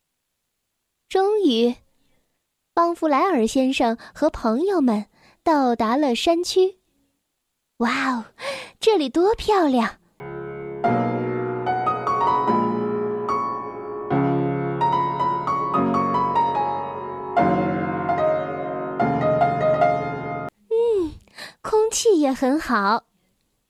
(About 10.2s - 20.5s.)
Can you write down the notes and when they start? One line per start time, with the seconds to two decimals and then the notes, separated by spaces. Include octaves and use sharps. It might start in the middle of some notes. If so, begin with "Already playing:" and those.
Already playing: C#2 F3 G#3
10.84 B1 B2 F#3 A#3 F5
11.66 F#5
11.86 D#6
12.07 C#6
12.21 A#5
12.27 B5
12.47 A#1 A#2 G#3 B5
13.29 C#6
14.11 C#2 C#3 F3
14.81 A#5
14.92 B5
15.20 B5
15.47 C#6
15.74 F#2 C#3 F#3 A#3 D#6
15.94 C#6
16.14 B5
16.35 A#5
16.55 G#5
17.37 F#1 F#2 D#3 F#3 F5
18.09 F5
18.18 D#5
19.00 F1 D#2 C#3 F5
19.21 D#5
19.41 F5
19.61 D#5
19.74 D#5
19.81 F5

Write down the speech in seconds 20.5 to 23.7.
嗯，空气也很好。